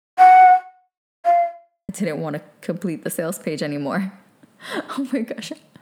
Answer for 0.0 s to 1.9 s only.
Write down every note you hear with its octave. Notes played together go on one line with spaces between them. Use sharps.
F#5
F5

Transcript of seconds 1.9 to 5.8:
didn't want to complete the sales page anymore. oh my gosh.